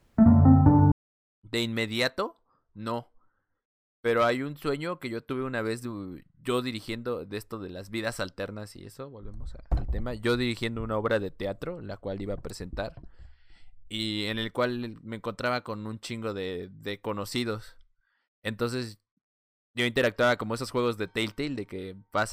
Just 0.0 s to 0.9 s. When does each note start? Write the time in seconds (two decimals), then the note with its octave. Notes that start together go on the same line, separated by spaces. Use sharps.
0.18 A3
0.26 F#2 D3 A#3
0.45 C4
0.66 G2 D3 D4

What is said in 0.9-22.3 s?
de inmediato, no. Pero hay un sueño que yo tuve una vez yo dirigiendo de esto de las vidas alternas y eso, volvemos al tema, yo dirigiendo una obra de teatro, la cual iba a presentar y en el cual me encontraba con un chingo de, de conocidos. Entonces yo interactuaba como esos juegos de Telltale, de que vas